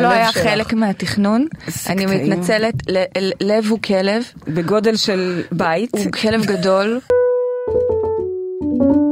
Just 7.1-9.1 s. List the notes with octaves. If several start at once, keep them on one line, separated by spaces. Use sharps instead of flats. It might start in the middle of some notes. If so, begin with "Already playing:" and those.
Already playing: B4
A4
B4
A4
A4
F#4
D4
B3
C#4
D4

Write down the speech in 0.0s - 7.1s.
לא היה שלך. חלק מהתכנון. אני קטעים. מתנצלת, ל- ל- לב הוא כלב. בגודל של בית. הוא כלב גדול,